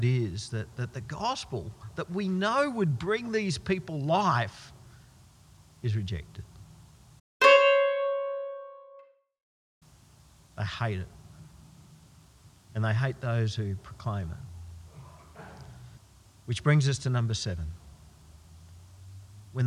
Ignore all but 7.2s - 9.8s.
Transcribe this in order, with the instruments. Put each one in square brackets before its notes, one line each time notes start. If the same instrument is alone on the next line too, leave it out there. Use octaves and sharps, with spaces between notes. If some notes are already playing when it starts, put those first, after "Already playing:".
[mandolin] C5 C#5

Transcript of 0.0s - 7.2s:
is that, that the gospel that we know would bring these people life is rejected.